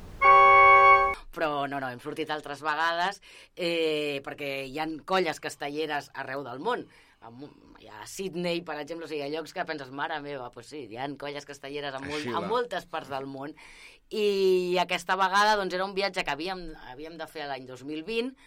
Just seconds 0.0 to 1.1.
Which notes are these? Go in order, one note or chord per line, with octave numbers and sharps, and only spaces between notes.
G4 B4 C#5 C#6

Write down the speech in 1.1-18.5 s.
però no, no, hem sortit altres vegades eh, perquè hi han colles castelleres arreu del món. Ha Sydney, per exemple, o sigui, hi ha llocs que penses, mare meva, doncs sí, hi ha colles castelleres a, molt, a moltes parts del món. I aquesta vegada doncs, era un viatge que havíem, havíem de fer l'any 2020,